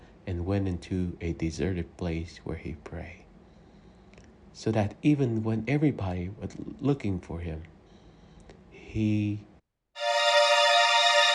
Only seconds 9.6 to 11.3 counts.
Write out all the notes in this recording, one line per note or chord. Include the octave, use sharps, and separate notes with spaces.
D5 F5 A#5 D#6 A6 A#6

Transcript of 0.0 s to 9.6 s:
and went into a deserted place where he prayed. So that even when everybody was looking for him, he